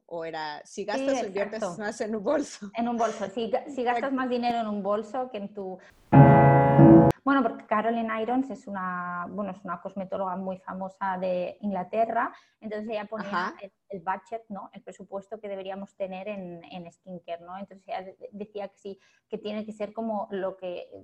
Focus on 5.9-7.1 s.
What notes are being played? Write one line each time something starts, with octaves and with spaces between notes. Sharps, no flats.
E2 C#3 E3
E2 C#3 E3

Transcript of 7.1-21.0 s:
Bueno, porque Caroline Irons es una, bueno, es una cosmetóloga muy famosa de Inglaterra, entonces ella ponía el budget, ¿no? El presupuesto que deberíamos tener en, en skincare, ¿no? Entonces ella decía que sí, que tiene que ser como lo que,